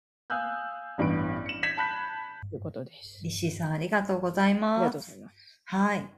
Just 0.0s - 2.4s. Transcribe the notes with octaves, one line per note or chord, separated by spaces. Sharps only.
F5 G#5 D#6 E6 F#6 G6
A1 G2 E3 B3 D7
C#7 E7
G6 G#6 B6 E7
A5 B5 F#6 G6 B6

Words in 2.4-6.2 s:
ということです。石井さん、ありがとうございありがます。とうございます。はい。